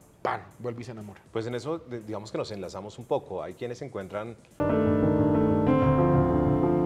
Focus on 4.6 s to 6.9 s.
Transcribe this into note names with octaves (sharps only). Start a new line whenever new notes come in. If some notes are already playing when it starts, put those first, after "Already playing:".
Already playing: G2 D#3 D4
A3
G2
D#3
G2
A3
G2
D3 C4
D2
F3
D2
D3
D2
F3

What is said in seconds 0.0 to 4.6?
¡pam! vuelve y se enamora. Pues en eso, digamos que nos enlazamos un poco. Hay quienes encuentran